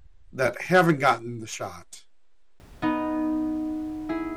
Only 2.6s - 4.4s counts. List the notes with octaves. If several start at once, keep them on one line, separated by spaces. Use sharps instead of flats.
B3 D#4
E4 G#4